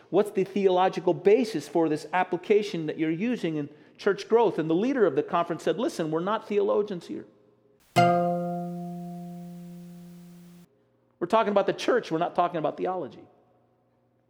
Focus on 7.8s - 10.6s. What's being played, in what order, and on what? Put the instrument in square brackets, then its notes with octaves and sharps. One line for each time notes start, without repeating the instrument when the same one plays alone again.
[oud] F3 F5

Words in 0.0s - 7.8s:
What's the theological basis for this application that you're using in church growth? And the leader of the conference said, Listen, we're not theologians here.